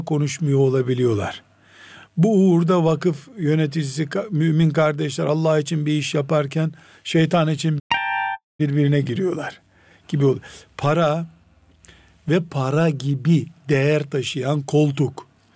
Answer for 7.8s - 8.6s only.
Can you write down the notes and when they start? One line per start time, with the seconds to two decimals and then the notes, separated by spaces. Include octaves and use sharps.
7.92 A#5
7.94 G5
7.97 A5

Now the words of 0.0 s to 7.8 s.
konuşmuyor olabiliyorlar. Bu uğurda vakıf yöneticisi mümin kardeşler Allah için bir iş yaparken şeytan için